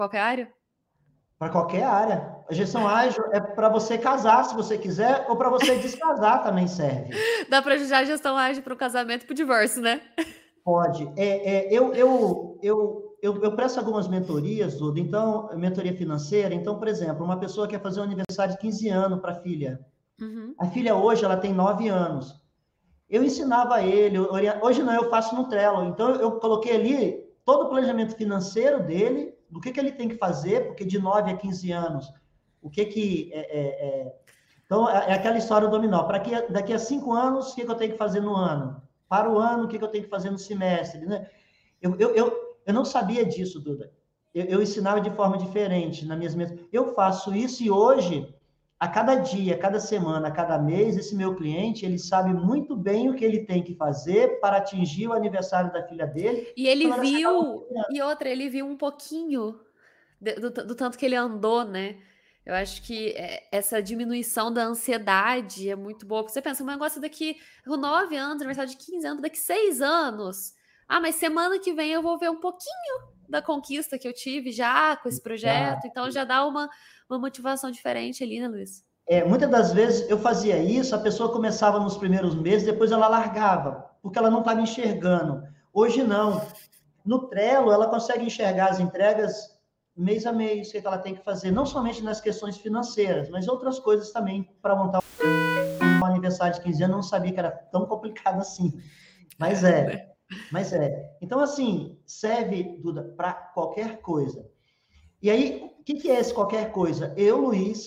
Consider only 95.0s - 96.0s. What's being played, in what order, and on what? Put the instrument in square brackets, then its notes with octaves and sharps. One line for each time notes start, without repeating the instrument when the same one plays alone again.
[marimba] E3 D#4 A#4 [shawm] B4
[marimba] C#5
[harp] F3 C6 [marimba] C4 [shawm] F#4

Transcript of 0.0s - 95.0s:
qualquer área? Para qualquer área. A gestão ágil é para você casar, se você quiser, ou para você descasar também serve. Dá para usar a gestão ágil para o casamento e para o divórcio, né? Pode. É, é, eu, eu, eu, eu, eu presto algumas mentorias, Duda, então, mentoria financeira. Então, por exemplo, uma pessoa quer fazer um aniversário de 15 anos para a filha. Uhum. A filha hoje, ela tem 9 anos. Eu ensinava ele, hoje não, eu faço no Trello. Então, eu coloquei ali todo o planejamento financeiro dele, do que, que ele tem que fazer, porque de 9 a 15 anos, o que que... É, é, é... Então, é, é aquela história do dominó. Para que daqui a cinco anos, o que, que eu tenho que fazer no ano? Para o ano, o que, que eu tenho que fazer no semestre? Né? Eu, eu, eu, eu não sabia disso, Duda. Eu, eu ensinava de forma diferente nas minhas mesas. Eu faço isso e hoje a cada dia, a cada semana, a cada mês, esse meu cliente, ele sabe muito bem o que ele tem que fazer para atingir o aniversário da filha dele. E ele viu, e outra, ele viu um pouquinho do, do, do, tanto que ele andou, né? Eu acho que é, essa diminuição da ansiedade é muito boa. Porque você pensa, um negócio daqui, com 9 anos, aniversário de 15 anos, daqui 6 anos. Ah, mas semana que vem eu vou ver um pouquinho da conquista que eu tive já com esse projeto. Então já dá uma uma motivação diferente ali, né, Luiz? É, muitas das vezes eu fazia isso, a pessoa começava nos primeiros meses, depois ela largava, porque ela não estava enxergando. Hoje não. No Trello, ela consegue enxergar as entregas mês a mês, o que ela tem que fazer, não somente nas questões financeiras, mas outras coisas também para montar